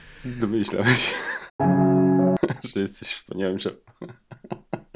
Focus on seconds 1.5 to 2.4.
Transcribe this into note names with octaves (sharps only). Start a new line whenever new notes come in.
C#3 F#3 E5 G#5
F#3 C#5 E5